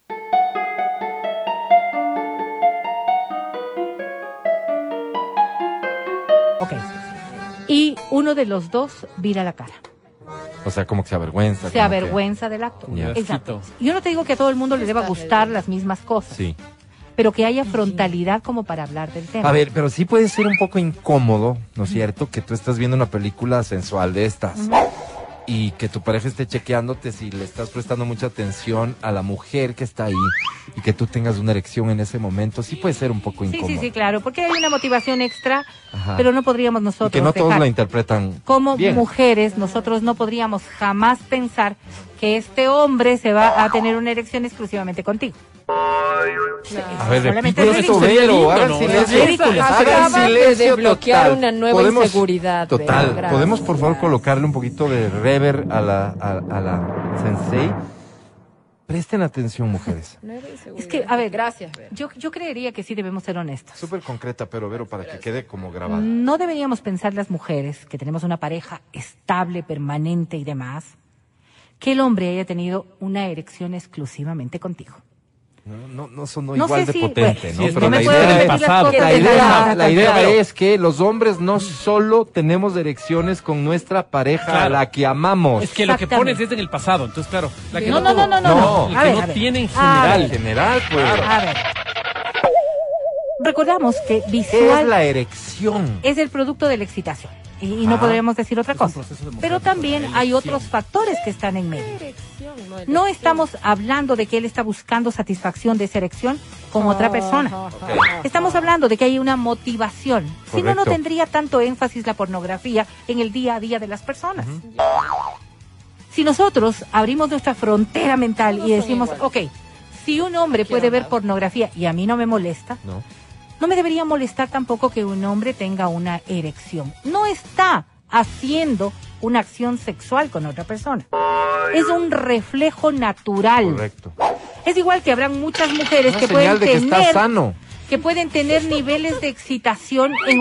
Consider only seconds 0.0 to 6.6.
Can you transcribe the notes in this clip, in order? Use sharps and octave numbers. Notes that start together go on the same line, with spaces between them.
A4
F#5
G#4
F#5
A4
E5
A#5
F5
D4
A4
A4
F5
A#5
F#5
D#4
B4
F4
C#5
G#4
E5
D4
A#4
B5
G#5
F4
C5
F#4
D#5